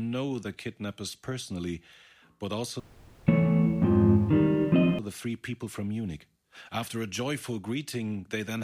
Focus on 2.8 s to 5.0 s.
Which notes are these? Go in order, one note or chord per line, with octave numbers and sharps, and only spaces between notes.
E2 E3 A3 C#5
F2 G#2 F3
D#3 G3
F3 C4 D#5